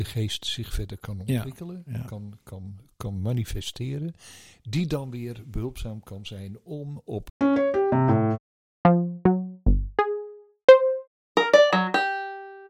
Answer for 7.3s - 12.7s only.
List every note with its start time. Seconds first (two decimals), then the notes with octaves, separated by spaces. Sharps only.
7.41 C#4
7.56 C#5
7.74 G4
7.92 C3
8.08 A2
8.85 F3
9.25 F#3
9.66 G1
9.99 G#4
10.69 C5
11.37 A#4
11.53 D5
11.73 F#3
11.94 G4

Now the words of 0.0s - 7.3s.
geest zich verder kan ontwikkelen, ja, ja. Kan, kan, kan manifesteren, die dan weer behulpzaam kan zijn om op